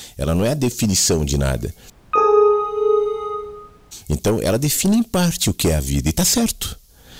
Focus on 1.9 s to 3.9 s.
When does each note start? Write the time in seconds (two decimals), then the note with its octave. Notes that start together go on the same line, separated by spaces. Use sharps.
2.13 G#4 A4 D#6